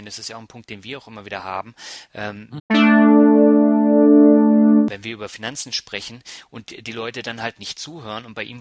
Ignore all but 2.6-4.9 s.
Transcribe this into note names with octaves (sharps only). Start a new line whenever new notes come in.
A3 D4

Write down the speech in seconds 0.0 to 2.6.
Das ist ja auch ein Punkt, den wir auch immer wieder haben, ähm, mhm.